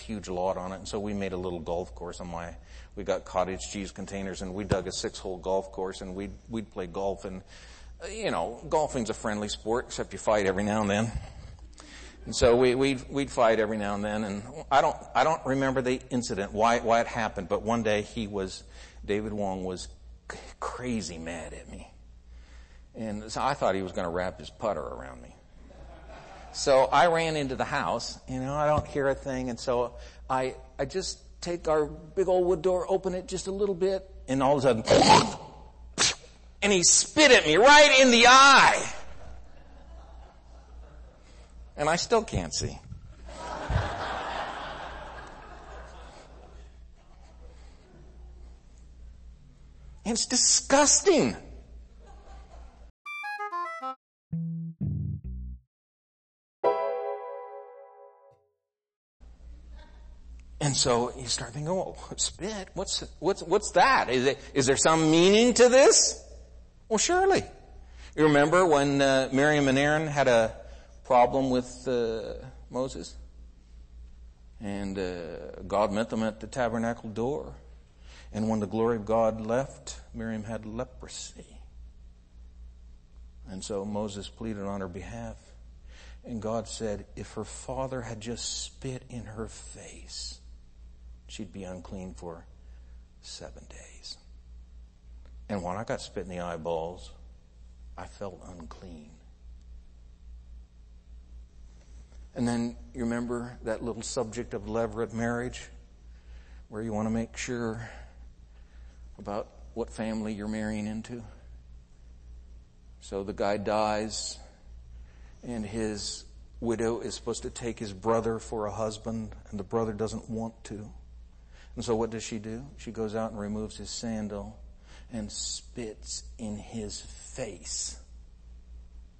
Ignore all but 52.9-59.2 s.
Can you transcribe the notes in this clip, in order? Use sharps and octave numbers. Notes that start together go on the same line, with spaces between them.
D6
G#5
G#4
F4
E5
C4
E3
F2 A2 D3 G3
B1
G#4 B4 C#5 E5 G5 B5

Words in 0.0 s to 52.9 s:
huge lot on it, and so we made a little golf course on my, we got cottage cheese containers, and we dug a six-hole golf course, and we'd, we'd play golf, and, uh, you know, golfing's a friendly sport, except you fight every now and then. And so we, we'd, we'd fight every now and then, and I don't, I don't remember the incident, why, why it happened, but one day he was, David Wong was crazy mad at me. And so I thought he was going to wrap his putter around me. So I ran into the house, you know, I don't hear a thing, and so I, I just take our big old wood door, open it just a little bit, and all of a sudden, and he spit at me right in the eye. And I still can't see. And It's disgusting.